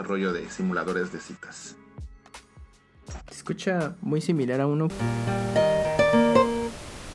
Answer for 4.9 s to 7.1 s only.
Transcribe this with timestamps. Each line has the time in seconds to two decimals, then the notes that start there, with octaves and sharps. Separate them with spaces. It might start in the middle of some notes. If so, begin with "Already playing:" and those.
Already playing: G3
4.99 A#2
5.27 G3
5.56 D#3 D#5
5.85 D#3
5.99 D5
6.13 A#3
6.35 C5